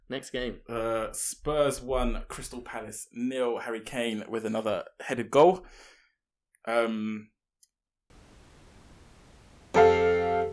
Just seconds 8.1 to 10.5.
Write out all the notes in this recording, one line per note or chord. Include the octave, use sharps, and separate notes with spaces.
F2 G4 A4 F5